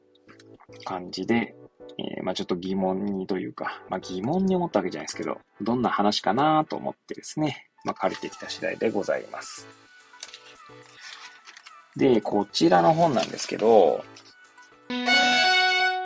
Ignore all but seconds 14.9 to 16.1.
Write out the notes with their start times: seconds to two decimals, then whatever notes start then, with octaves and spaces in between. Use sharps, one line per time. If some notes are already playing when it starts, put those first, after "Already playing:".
Already playing: B3
15.07 F#5
15.12 C#4
15.23 D4
15.32 E4
15.43 F#4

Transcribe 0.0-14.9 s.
感じで、えー、まあちょっと疑問にというか、まあ疑問に思ったわけじゃないですけど、どんな話かなと思ってですね、まあ借りてきた次第でございます。で、こちらの本なんですけど、